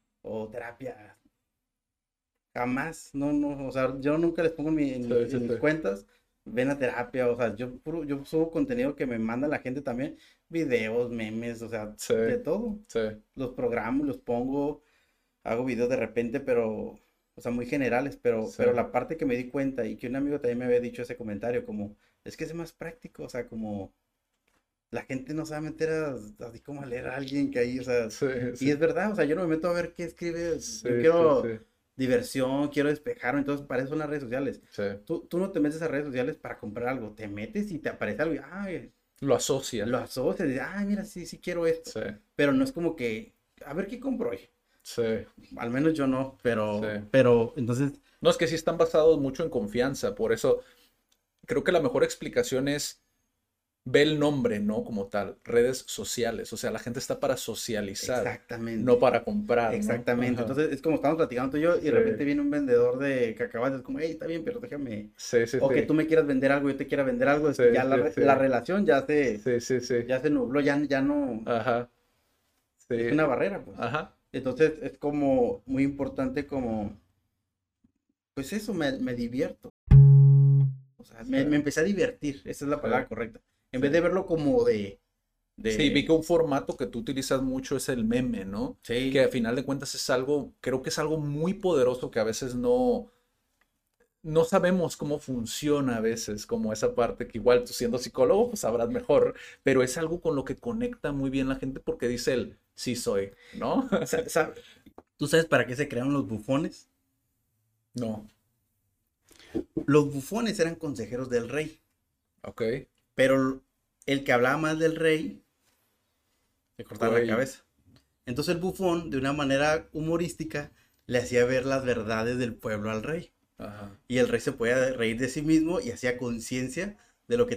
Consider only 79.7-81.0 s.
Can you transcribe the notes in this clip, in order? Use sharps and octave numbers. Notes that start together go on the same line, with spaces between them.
C#3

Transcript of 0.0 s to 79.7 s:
o terapia Jamás, no, no, o sea, yo nunca les pongo en, mi- en Sí, mis- sí, en mis sí. cuentas, ven a terapia, o sea, yo, puro- yo subo contenido que me manda la gente también, videos, memes, o sea, de todo. Los programo, los pongo, hago videos de repente, pero, o sea, muy generales, pero, pero la parte que me di cuenta y que un amigo también me había dicho ese comentario, como, es que es más práctico, o sea, como, la gente no sabe meter a- así como a leer a alguien que ahí, o sea, Sí, y es verdad, o sea, yo no me meto a ver qué escribe, Sí, yo quiero diversión, quiero despejarme, entonces para eso son las redes sociales. Sí. Tú, tú no te metes a redes sociales para comprar algo, te metes y te aparece algo y ay, Lo asocia. lo asocias y ay, mira, sí, sí quiero esto. Sí. Pero no es como que, a ver qué compro hoy. Sí. Al menos yo no, pero, Sí. pero entonces, No, es que sí están basados mucho en confianza, por eso creo que la mejor explicación es ve el nombre, ¿no? Como tal, redes sociales, o sea, la gente está para socializar, exactamente. no para comprar. Exactamente. Entonces es como estamos platicando tú y yo y de repente viene un vendedor de cacahuates como, hey, está bien, pero déjame. Sí, sí, O que tú me quieras vender algo, yo te quiera vender algo, es Sí, que ya la, relación ya se, Sí, sí, sí. ya se nubló, ya, ya no, Ajá. Sí. es una barrera, pues. Ajá. Entonces es como muy importante como, pues eso, me, me divierto,